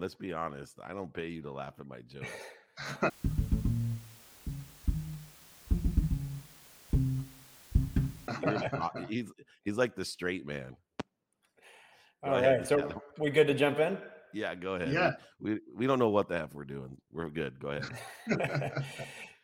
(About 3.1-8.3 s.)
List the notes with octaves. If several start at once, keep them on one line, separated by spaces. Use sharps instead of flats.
D#3
A2
A2
A#2
C#3
D#3
F3
F3
D#3
C#3
C3
C3
C3